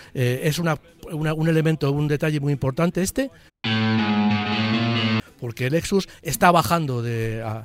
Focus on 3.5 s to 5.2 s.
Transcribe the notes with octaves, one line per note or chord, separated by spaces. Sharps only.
A2
G#2
G#2
G#2
A2
A#2
A2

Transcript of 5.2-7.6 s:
porque el Lexus está bajando de,